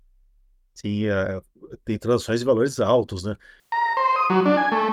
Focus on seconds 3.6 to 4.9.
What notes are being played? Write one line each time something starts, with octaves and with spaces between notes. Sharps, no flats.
A#5
C5
D#6
F#3
D4
G#5
A3